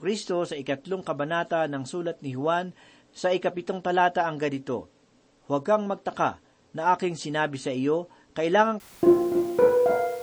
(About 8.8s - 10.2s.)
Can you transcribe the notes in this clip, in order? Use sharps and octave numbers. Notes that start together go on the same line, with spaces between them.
F4
F4
B4
F5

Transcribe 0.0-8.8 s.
Kristo sa ikatlong kabanata ng sulat ni Juan sa ikapitong talata ang ganito, Huwag kang magtaka na aking sinabi sa iyo, kailangan